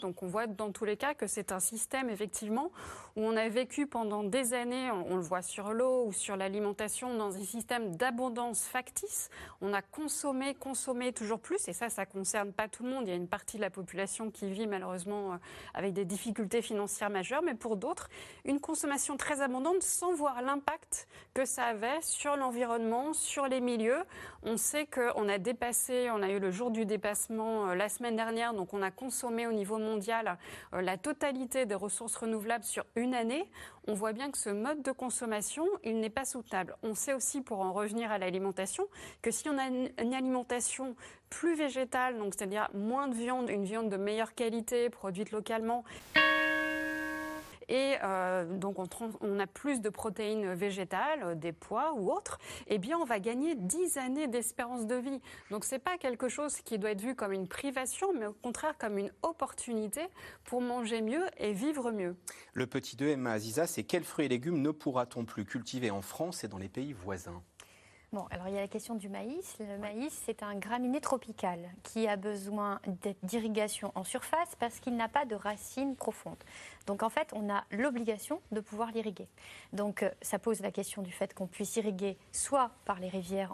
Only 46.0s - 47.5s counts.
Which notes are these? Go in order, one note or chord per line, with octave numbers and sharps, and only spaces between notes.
D#4 C#5